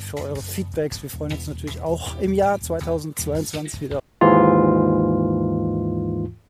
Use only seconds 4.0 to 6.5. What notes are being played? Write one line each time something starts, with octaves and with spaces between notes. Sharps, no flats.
D#2 G#2 E3 F4